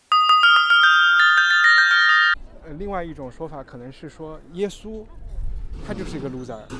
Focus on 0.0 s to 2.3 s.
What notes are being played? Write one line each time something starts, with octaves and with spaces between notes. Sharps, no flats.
D#6
D#6
F6
D#6
F6
G6
A6
G6
A6
A#6
G6
F6
D#6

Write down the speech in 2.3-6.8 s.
呃，另外一种说法可能是说耶稣，他就是一个 loser，